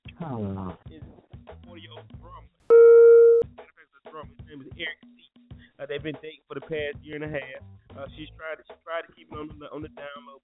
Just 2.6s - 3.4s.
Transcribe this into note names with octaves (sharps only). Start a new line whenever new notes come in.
A#4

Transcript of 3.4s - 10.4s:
Matter of fact, the drummer. His name is Eric C. Uh, they've been dating for the past year and a half. Uh, she's tried to she tried to keep it on the on the down low,